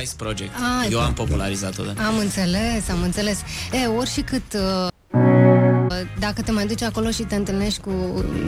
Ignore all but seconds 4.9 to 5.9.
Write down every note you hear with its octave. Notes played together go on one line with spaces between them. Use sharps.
B2 F#3 C#4